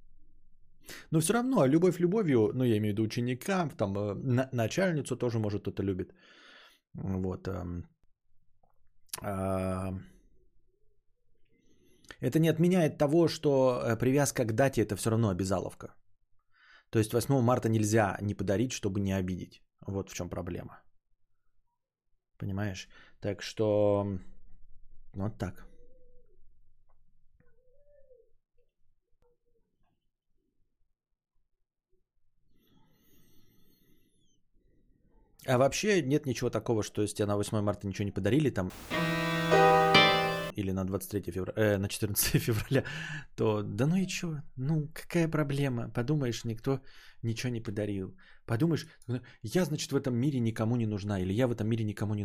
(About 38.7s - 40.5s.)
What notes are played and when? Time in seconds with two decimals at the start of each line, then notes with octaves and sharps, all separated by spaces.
38.90 E3 D#4
39.51 G4 B4 D#5
39.94 C5 D5 E5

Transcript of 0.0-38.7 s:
Но все равно, а любовь любовью, ну, я имею в виду ученика, там, э, на, начальницу тоже, может, кто-то любит. Вот. Э, э, это не отменяет того, что э, привязка к дате это все равно обязаловка. То есть 8 марта нельзя не подарить, чтобы не обидеть. Вот в чем проблема. Понимаешь? Так что вот так. А вообще нет ничего такого, что если тебе на 8 марта ничего не подарили там